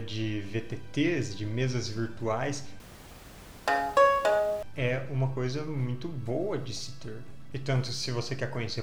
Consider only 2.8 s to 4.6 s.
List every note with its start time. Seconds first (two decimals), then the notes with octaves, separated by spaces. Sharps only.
3.68 C#3
3.97 C#5
4.25 G#3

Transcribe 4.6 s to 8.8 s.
é uma coisa muito boa de se ter. E tanto se você quer conhecer